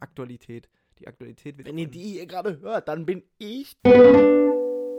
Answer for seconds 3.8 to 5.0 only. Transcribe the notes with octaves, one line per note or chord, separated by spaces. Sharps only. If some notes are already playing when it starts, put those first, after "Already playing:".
B3
B4
C#4
D4